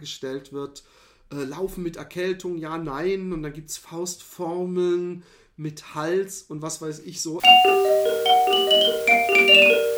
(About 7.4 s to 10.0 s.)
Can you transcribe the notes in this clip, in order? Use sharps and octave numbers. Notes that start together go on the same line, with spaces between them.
F#5 F7
G4
D#5
A#4
F#5 G7
G4
F#7
D#5 F#7
G7
A#4
F5 D7
G4
D7
D5 F7
E7
D#7
A#4